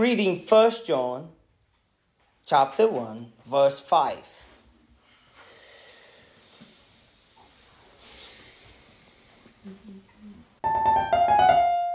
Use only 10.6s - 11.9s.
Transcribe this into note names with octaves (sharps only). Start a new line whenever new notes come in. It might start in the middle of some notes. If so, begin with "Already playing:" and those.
A5
A5
A5
G5
F5
G#5
F#5
F5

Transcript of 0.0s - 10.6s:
reading First John chapter 1, verse 5.